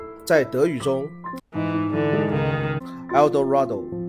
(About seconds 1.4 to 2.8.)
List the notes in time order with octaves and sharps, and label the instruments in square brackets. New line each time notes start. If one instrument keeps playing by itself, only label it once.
[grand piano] G#2 [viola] E3
[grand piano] G#2
[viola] D3 [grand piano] E3
[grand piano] G#3
[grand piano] C#2 [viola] D#3
[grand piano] C#2